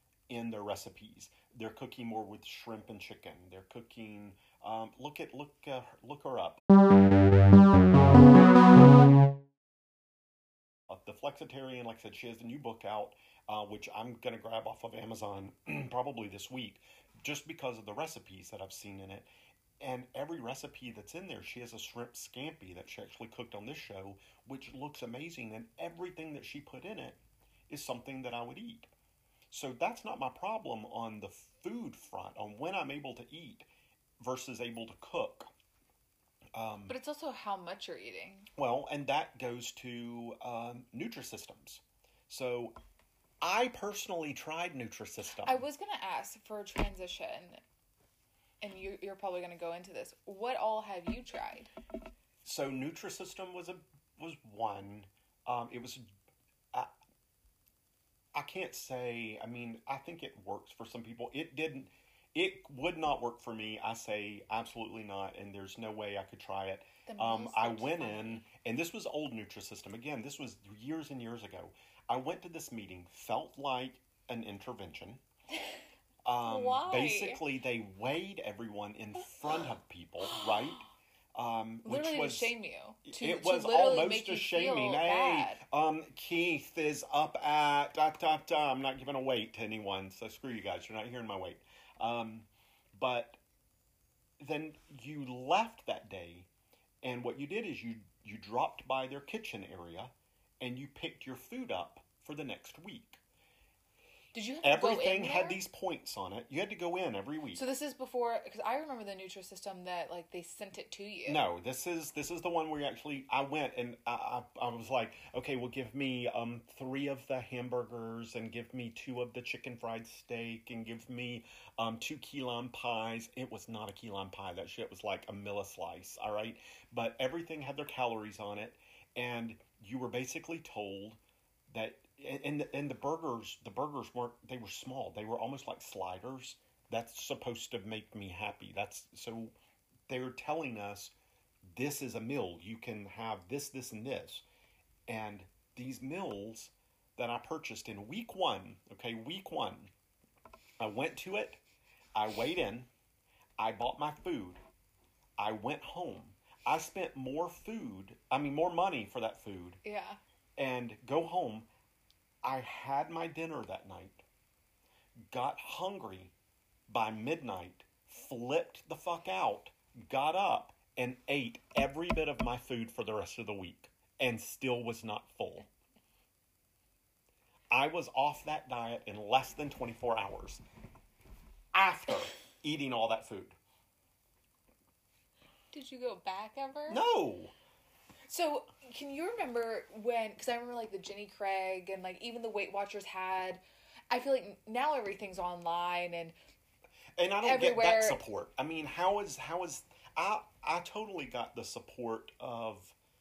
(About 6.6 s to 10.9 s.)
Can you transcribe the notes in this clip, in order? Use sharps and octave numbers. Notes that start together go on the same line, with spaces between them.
G3
G2
G2
G2
G3
F#2
C#3
B3
F#3
B3
C#3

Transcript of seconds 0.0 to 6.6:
in their recipes. They're cooking more with shrimp and chicken. They're cooking. Um, look at look uh, look her up.